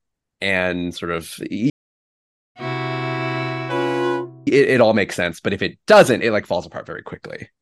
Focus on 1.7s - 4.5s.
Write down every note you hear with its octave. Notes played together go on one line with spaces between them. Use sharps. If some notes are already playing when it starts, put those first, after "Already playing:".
C3 E4 F#4
C#4 F4 B4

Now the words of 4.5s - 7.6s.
it all makes sense. But if it doesn't, it like falls apart very quickly.